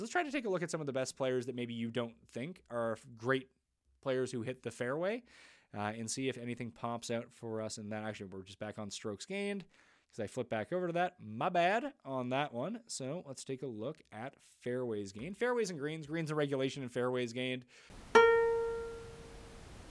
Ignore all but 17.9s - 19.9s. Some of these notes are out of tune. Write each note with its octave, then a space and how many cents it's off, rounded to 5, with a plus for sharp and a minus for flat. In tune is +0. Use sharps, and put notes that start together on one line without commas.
A#4 -20